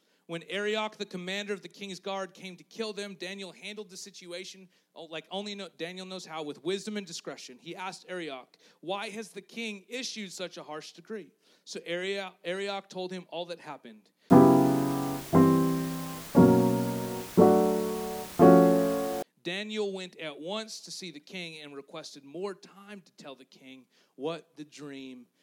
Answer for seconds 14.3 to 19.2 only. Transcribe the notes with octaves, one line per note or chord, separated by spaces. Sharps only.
C#3 F#3 B3 E4 G4
E3 G3 C4
B2 F#3 A#3 C#4
F#3 A3 D4 F#4
F3 A3 C#4 F#4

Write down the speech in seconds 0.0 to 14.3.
When Arioch, the commander of the king's guard, came to kill them, Daniel handled the situation oh, like only Daniel knows how, with wisdom and discretion. He asked Arioch, Why has the king issued such a harsh decree? So Arioch told him all that happened.